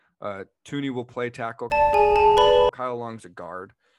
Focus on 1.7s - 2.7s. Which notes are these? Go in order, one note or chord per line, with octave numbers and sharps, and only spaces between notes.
D5 A5
G#4 G#5
G#4 A5
B4 D5 B5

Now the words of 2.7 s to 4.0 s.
Kyle Long's a guard,